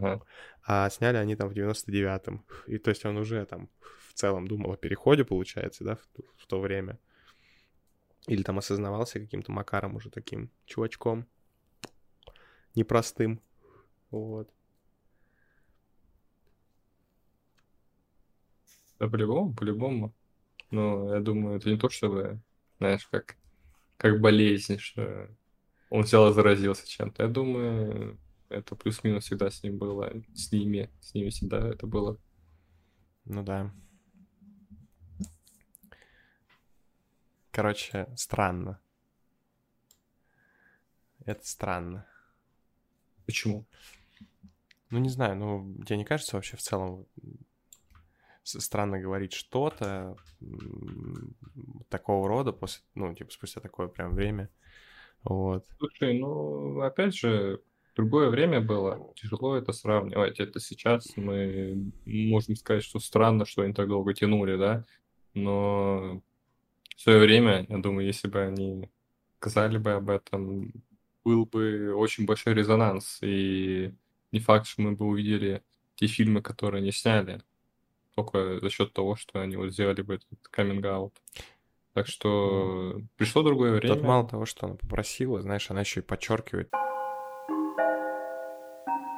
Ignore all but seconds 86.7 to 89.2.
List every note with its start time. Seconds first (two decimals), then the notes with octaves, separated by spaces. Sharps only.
86.73 C5 G#5 C6
87.49 D#4 G4 C6
87.78 C5 D#5 E5 G#5
88.87 C#4 A#5